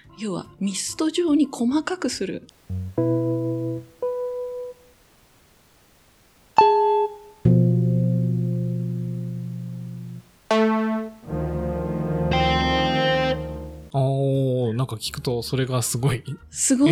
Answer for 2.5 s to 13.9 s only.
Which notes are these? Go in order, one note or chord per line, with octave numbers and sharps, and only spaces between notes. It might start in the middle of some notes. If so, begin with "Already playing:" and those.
F#2
B2 E4 B4
B4
G#4 A5
B2 F3
A3
D2 D#3 F3
C5 G5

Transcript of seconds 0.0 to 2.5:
要はミスト状に細かくする。